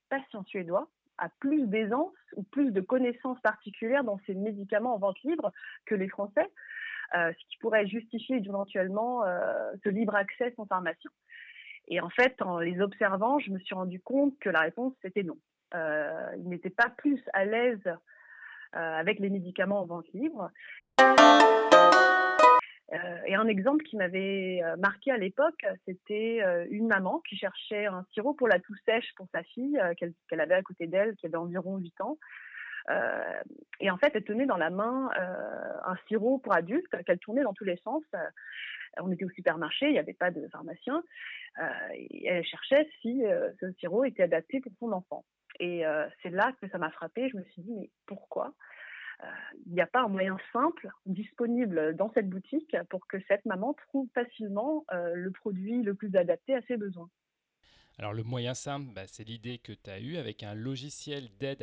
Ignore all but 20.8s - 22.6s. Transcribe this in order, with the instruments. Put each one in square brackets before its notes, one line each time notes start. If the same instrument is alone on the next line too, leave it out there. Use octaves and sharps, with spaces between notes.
[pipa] C4 G4
A3 D4 F5
A4
F3 D#5
F#4
B4 D#5